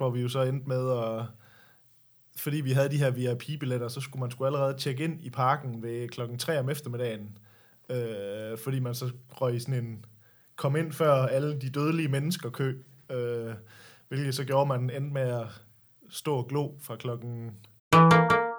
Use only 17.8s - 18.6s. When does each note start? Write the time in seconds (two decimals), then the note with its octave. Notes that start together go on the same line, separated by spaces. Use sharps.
17.93 E3
18.11 A#3
18.30 A#3